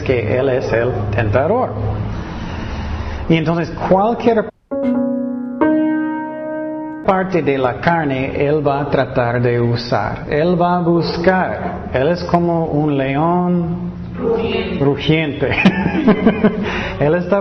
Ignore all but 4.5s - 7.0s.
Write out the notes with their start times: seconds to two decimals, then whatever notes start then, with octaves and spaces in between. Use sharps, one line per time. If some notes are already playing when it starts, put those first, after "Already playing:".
4.71 C#4
4.83 B3
4.94 C#4
5.61 D#4